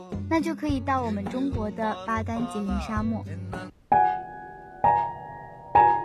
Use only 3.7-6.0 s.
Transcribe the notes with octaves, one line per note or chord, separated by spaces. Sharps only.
F#5 G#5
G#5 A#5
G#5 A#5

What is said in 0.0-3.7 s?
那就可以到我们中国的巴丹吉林沙漠。